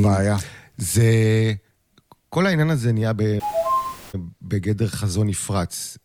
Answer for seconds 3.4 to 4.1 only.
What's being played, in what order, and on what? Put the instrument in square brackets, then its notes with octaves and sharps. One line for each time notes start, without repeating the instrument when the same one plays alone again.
[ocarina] G#5
E5
C6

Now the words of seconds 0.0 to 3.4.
בעיה. זה... כל העניין הזה נהיה